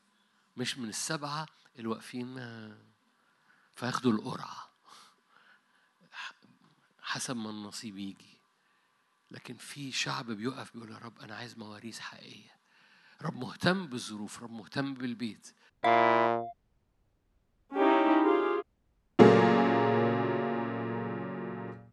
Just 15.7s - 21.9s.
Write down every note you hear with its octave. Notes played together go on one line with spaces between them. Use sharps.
A#2 E4 F5
C#4 D#4 E4 G4
F4 G4 G#4
A#2 C#3 F#3 A3 A#3 G#4